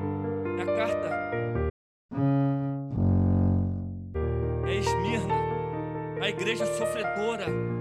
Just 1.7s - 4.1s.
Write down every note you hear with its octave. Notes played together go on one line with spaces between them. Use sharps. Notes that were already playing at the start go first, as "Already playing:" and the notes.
C#3
F#1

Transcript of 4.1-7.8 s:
é Esmirna, a igreja sofredora,